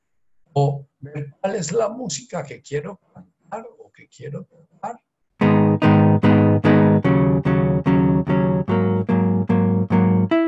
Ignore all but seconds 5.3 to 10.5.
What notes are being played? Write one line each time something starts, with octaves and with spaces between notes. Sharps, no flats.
G#2 D#3 G#3 B3 D#4
G#2 D#3 G#3 B3 D#4
G#2 D#3 G#3 B3 D#4
G#2 D#3 G#3 B3 D#4
D#2 C#3 F#3 C#4
D#2 C#3 F#3 C#4
D#2 C#3 F#3 C#4
D#2 C#3 F#3 C#4
G#2 F#3 A#3
G#2 F#3 A#3
G#2 F#3 A#3
G#2 F#3 A#3
E4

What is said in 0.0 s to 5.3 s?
o ver cuál es la música que quiero cantar o que quiero tocar,